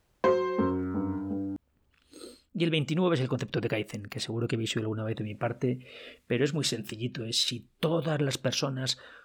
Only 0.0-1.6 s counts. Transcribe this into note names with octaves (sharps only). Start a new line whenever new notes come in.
F#3 C5
F#2
G2
G2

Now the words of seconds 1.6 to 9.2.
Y el 29 es el concepto de Kaizen, que seguro que habéis oído alguna vez de mi parte, pero es muy sencillito, es si todas las personas